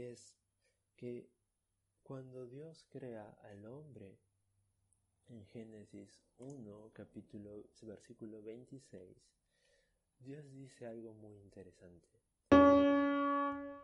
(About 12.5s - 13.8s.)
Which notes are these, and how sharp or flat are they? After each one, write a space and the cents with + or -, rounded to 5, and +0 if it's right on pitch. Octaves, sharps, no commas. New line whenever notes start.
C#4 +35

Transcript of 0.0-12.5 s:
es que cuando Dios crea al hombre, en Génesis 1, capítulo, versículo 26, Dios dice algo muy interesante.